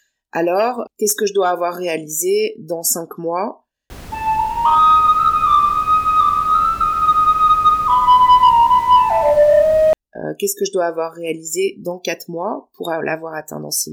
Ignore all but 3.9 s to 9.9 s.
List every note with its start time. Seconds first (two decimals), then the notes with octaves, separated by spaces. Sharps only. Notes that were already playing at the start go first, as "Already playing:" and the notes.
4.12 A5
4.38 A#5
4.65 D#6
5.18 E6
5.31 D#6
5.45 D6
5.58 D#6
6.19 D6
6.26 D#6
6.54 E6
6.80 D#6
7.88 B5
8.42 A#5
8.69 B5
8.96 A5
9.10 E5
9.22 D5
9.36 D5
9.49 D#5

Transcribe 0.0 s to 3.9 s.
alors, qu'est-ce que je dois avoir réalisé dans cinq mois